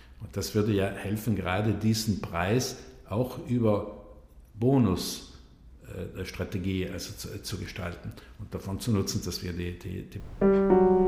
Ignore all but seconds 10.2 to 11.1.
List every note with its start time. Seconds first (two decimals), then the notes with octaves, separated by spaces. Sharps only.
10.41 G3
10.70 F#3